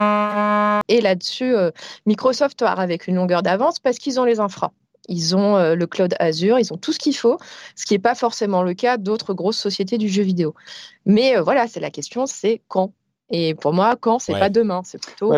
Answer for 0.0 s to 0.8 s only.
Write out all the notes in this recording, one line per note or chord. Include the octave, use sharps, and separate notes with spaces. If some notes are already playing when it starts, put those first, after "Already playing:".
Already playing: G#3
G#3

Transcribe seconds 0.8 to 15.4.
Et là-dessus, euh, Microsoft part avec une longueur d'avance parce qu'ils ont les infras. Ils ont euh, le cloud Azure, ils ont tout ce qu'il faut, ce qui n'est pas forcément le cas d'autres grosses sociétés du jeu vidéo. Mais euh, voilà, c'est la question, c'est quand et pour moi, quand c'est pas demain, c'est plutôt.